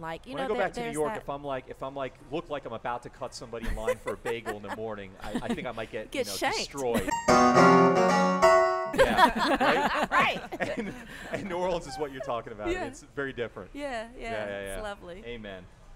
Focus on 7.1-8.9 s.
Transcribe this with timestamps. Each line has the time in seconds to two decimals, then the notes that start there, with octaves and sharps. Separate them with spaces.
7.11 A#5
7.28 B3 D#4 F4 F#4 D5 G5
7.55 C3 F3 F#3 C#4 D4 F4
7.96 F#3 A#3
8.09 F#3 C#4 D5
8.42 F#4 E5 A#5 B5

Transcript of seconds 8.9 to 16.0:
Yeah, right. right. And, and New Orleans is what you're talking about. Yeah. It's very different. yeah, yeah yeah, yeah, it's lovely Amen.